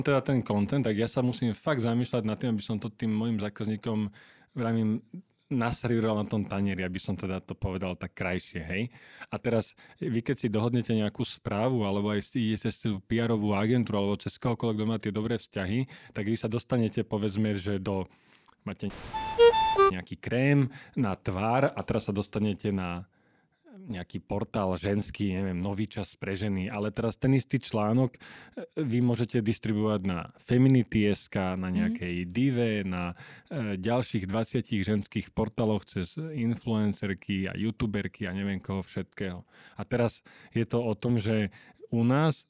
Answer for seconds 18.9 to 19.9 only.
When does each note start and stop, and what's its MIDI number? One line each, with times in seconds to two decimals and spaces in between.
19.13 19.33 81
19.38 19.50 70
19.51 19.75 81
19.77 19.87 67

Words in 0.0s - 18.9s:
teda ten content, tak ja sa musím fakt zamýšľať nad tým, aby som to tým mojim zákazníkom vravím, naservíroval na tom tanieri, aby som teda to povedal tak krajšie, hej. A teraz vy keď si dohodnete nejakú správu, alebo aj si idete cez tú PR-ovú agentúru, alebo cez kohokoľvek, kto má tie dobré vzťahy, tak vy sa dostanete, povedzme, že do máte